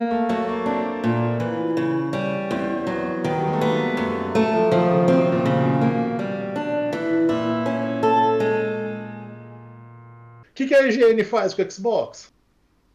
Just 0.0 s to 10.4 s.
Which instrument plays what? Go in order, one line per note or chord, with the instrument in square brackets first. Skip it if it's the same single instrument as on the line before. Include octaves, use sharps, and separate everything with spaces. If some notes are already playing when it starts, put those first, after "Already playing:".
Already playing: [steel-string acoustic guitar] A#3
[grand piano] A3
[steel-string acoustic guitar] F#3 [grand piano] A3
[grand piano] A#3
[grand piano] C4 [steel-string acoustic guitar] D4
[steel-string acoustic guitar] A#2
E3
C#3
[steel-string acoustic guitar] G3 [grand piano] C#4
[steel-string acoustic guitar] E2 [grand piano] C4
[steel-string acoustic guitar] F#3 [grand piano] B3
[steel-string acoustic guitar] D#3 [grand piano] B3
[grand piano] F#3
G3
G#3
A3
[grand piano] A#3 [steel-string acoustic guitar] B3
[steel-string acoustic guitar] F#2 [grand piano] A3
[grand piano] F#3 [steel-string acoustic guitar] A3
[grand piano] F3
[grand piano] D#3 [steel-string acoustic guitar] F3
[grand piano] C#3
[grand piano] B2 [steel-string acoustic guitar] C4
[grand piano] A#2
[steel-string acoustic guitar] C#3
[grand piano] B2
[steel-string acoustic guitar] A#3
G3
D4
E3
[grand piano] A#2 [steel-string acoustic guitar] E4
[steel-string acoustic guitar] C#4
A4
G#3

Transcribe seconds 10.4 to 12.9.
O que, que a IGN faz com o Xbox?